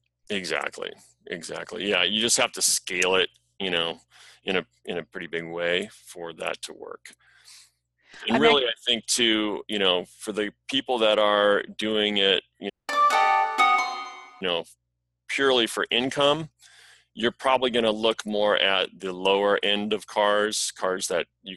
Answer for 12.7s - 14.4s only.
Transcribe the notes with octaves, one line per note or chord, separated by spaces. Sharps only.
D5 D6
G4 A4 D#5 F#5
F#4 G4 F#5 D#6
C6